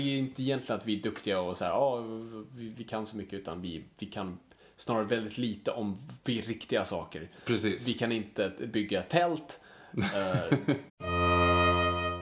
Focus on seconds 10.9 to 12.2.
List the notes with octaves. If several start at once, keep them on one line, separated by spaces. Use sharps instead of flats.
F2 D#5